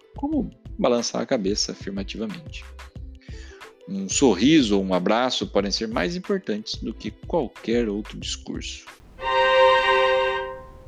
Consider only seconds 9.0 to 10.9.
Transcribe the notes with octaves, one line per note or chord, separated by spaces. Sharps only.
G4 C5 A#5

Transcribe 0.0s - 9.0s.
como balançar a cabeça afirmativamente. Um sorriso ou um abraço podem ser mais importantes do que qualquer outro discurso.